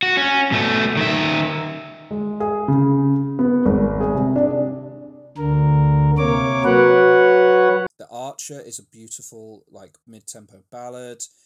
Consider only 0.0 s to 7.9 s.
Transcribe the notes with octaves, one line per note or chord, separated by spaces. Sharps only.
F#4
C#4
B2 A3
D#3 E5
G#3
G#4
C#3
B3
G#1
G#4
C3
D4
D2 D3 A#4
C3 A#3 A#4 C#5 D6
F#3 F#4 B4 C#5 F#5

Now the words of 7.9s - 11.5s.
The Archer is a beautiful like mid tempo ballad.